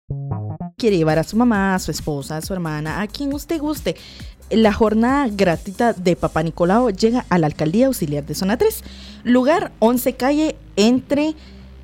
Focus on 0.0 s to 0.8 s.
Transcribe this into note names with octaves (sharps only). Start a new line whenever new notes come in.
C#3
G#2 F3
D#3
F3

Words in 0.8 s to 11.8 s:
quiere llevar a su mamá, a su esposa, a su hermana, a quien usted guste, la jornada gratuita de Papa Nicolau llega a la Alcaldía Auxiliar de Zona 3, lugar 11 calle entre